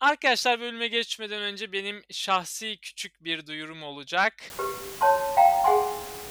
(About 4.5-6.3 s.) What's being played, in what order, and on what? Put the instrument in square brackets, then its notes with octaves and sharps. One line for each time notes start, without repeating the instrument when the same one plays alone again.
[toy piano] G4 B4
C#5 A5 C6
F5 G5 A#5
G#4 F#5 G#5 C6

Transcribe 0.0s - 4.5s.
Arkadaşlar bölüme geçmeden önce benim şahsi küçük bir duyurum olacak.